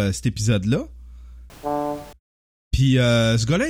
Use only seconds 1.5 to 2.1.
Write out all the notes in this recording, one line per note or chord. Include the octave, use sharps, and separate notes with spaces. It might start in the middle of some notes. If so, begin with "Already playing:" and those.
D3